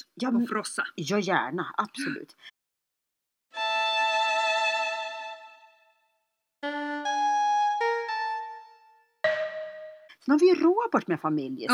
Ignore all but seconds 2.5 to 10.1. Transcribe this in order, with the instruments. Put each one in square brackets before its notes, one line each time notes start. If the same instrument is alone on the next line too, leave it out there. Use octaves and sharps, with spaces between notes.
[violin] E5 A5
[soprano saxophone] D4
G#5
A#4
A5
[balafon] D#5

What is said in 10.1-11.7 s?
Sen har vi ju Robert med familj Ja.